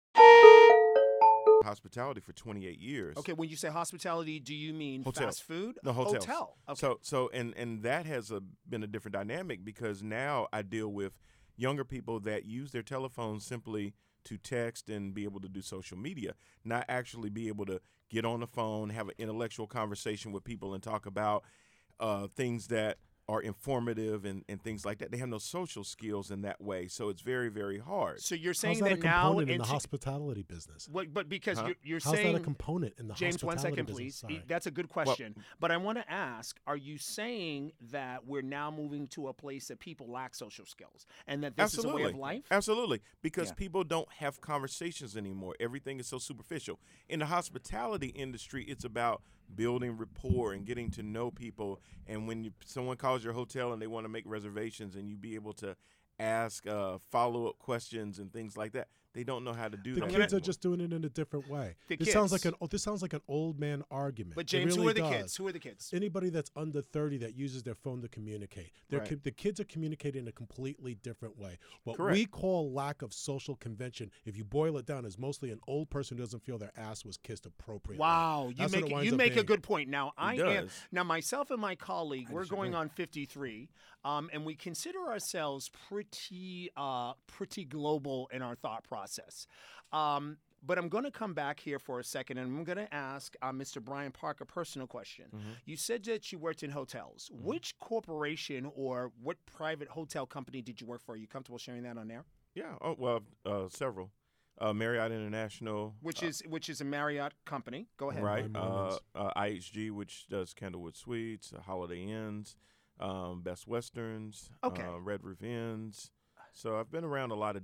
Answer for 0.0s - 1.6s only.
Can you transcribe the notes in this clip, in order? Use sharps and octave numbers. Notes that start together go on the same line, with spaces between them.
A#4 A5
A4
F5
C#5
A5
A4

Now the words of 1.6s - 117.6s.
hospitality for 28 years. Okay, when you say hospitality, do you mean Hotels. fast food? The hotels. Hotel. Okay. So so and and that has a, been a different dynamic because now I deal with younger people that use their telephones simply to text and be able to do social media, not actually be able to get on the phone, have an intellectual conversation with people, and talk about uh, things that are informative and, and things like that. They have no social skills in that way, so it's very very hard. So you're How's saying that a that now component in the hospitality business? What, but because Huh? you're, you're How's saying that a component in the James, one hospitality second, business? please. Sorry. That's a good question. but I want to ask: Are you saying that we're now moving to a place that people lack social skills, and that this Absolutely. is a way of life? Absolutely. Because Yeah. people don't have conversations anymore. Everything is so superficial. In the hospitality industry, it's about building rapport and getting to know people. And when you, someone calls your hotel and they want to make reservations and you be able to ask uh, follow up questions and things like that, they don't know how to do that. the that. kids are just doing it in a different way. The this sounds like an oh, this sounds like an old man argument. But It James, who are the does. kids? Who are the kids? Anybody that's under 30 that uses their phone to communicate. Right. co- the kids are communicating in a completely different way. What Correct. we call lack of social convention, if you boil it down, is mostly an old person who doesn't feel their ass was kissed appropriately. Wow, you That's what make it winds you up make a good point. Now I am now myself and my colleague. I we're going disagree. on 53, um, and we consider ourselves pretty uh, pretty global in our thought process. Um, but I'm going to come back here for a second, and I'm going to ask uh, Mr. Brian Park a personal question. Mm-hmm. You said that you worked in hotels. Which corporation or what private hotel company did you work for? Are you comfortable sharing that on air? Yeah. Oh, well, uh, several. Uh, Marriott International. Which is which is a Marriott company. Go ahead. right? Uh, uh, IHG, which does Candlewood Suites, uh, Holiday Inns, um, Best Westerns, Okay. uh, Red Roof Inns. So I've been around a lot of